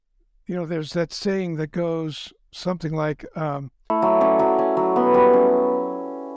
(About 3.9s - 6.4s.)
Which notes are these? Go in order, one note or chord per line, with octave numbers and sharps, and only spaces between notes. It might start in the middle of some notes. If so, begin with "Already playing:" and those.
Already playing: A3 E4 A4
F#3
C#4 D5
F#3
C#4
F#3
B3
G3
C#4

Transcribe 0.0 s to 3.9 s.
you know there's that saying that goes something like um,